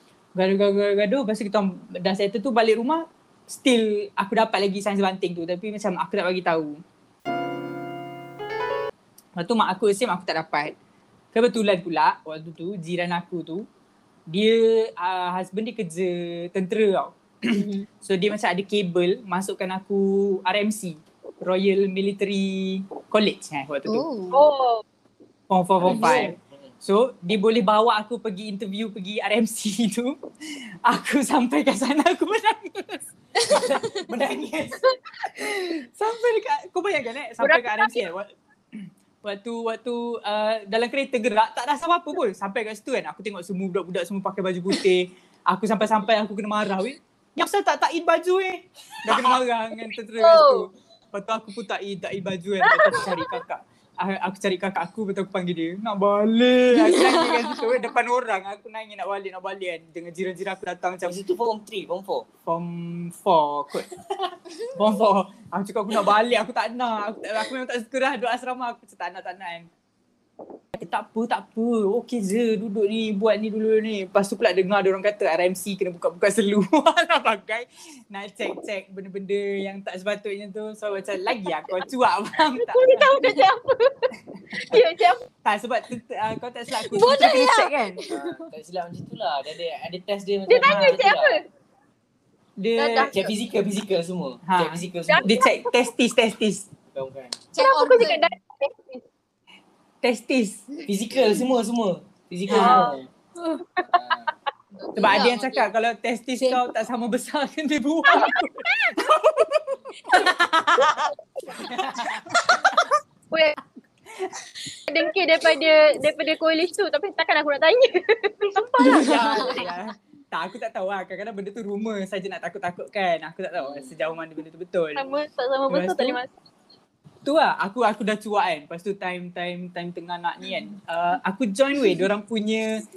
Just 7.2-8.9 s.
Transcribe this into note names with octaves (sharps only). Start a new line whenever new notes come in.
C#3 F3 B3 D4 F5
G#4
A4
B4
C#5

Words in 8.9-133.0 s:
Lepas tu mak aku assume aku tak dapat. Kebetulan pula waktu tu jiran aku tu dia uh, husband dia kerja tentera tau. so dia macam ada kabel masukkan aku RMC Royal Military College eh waktu tu. Oh. Oh. Form 4 form 5. So dia boleh bawa aku pergi interview pergi RMC tu. Aku sampai kat sana aku menangis. menangis. sampai dekat kau bayangkan eh sampai kat RMC eh. Wak- Waktu waktu uh, dalam kereta gerak tak rasa apa-apa pun. Sampai kat situ kan aku tengok semua budak-budak semua pakai baju putih. Aku sampai-sampai aku kena marah weh. Yang saya tak tak in baju eh. Dah kena marah dengan tentera kat situ. Lepas tu aku pun tak in, tak in baju kan. Lepas tu aku cari kakak. Aku cari kakak aku, betul aku panggil dia. Nak balik. Aku nangis kat situ eh, depan orang. Aku nangis nak balik, nak balik kan. Dengan jiran-jiran aku datang macam Macam situ form 3, form 4. form 4 kot. form 4. Aku cakap aku nak balik, aku tak nak. Aku, tak, aku memang tak suka dah duduk asrama. Aku macam tak nak, tak nak kan. Eh, tak apa, tak apa. Okey je duduk ni, buat ni dulu ni. Lepas tu pula dengar ada orang kata RMC kena buka-buka selu. Nak pakai. Nak check-check benda-benda yang tak sepatutnya tu. So macam lagi aku cuak faham tak? Aku ni tahu dia siapa. Dia siapa. Tak sebab tu, uh, kau tak silap aku. Bodoh lah. kan? Ah, tak silap macam tu lah. Dia ada, ada test dia macam Dia tanya macam tu siapa. lah. Dia. Check fizikal, fizikal semua. Ha. Check fizikal semua. dia check testis, testis. Bukan, bukan. Kenapa kau cakap dah? Testis. Fizikal semua, semua. Fizikal Ha. semua. Ah. Sebab ada yang Ya, cakap kalau testis kau tak sama besar kan dia buang. Weh. Dengki daripada daripada college tu tapi takkan aku nak tanya. Sampah lah. ya, ya. Tak, aku tak tahu lah. Kadang-kadang benda tu rumor saja nak takut-takutkan. Aku tak tahu sejauh mana benda tu betul. Sama tak sama Lepas betul tak boleh masuk. Tu lah, aku aku dah cuak kan. Lepas tu time time time tengah nak ni kan. Uh, aku join weh, orang punya